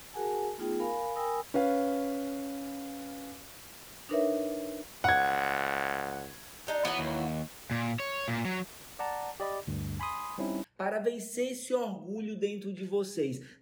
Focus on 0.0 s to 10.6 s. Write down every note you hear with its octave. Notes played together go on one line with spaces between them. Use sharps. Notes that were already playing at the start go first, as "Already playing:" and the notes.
F#4 G#4 A#4 F#5 G#5 A5
A3 B3 D#4 F4 G#4 G5
A#4 F5 G#5 B5
A#4 G5 G#5 B5 D#6 E6
C#4 B4 F5
D4 D#4 A#4 B4 C#5 E5
C#2 F#5 G#6
D4 D#4 G4
E3 F#3 B3 E4
D#2
A#2
C#5
A#2
F#3
D5 F#5 A5 A#5
G4 D5 D#5 B5
D2 G2
G#5 B5 C6 D#6
G3 C4 C#4 D#4 E4